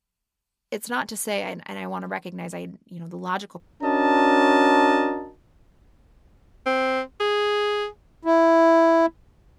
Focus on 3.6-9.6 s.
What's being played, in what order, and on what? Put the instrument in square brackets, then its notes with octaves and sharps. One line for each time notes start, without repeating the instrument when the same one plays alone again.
[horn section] C#4 D4 F#4 A#4 D#5 A5
[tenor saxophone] C4
G#4
[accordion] E4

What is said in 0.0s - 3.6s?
it's not to say, and, and I want to recognize, I, you know, the logical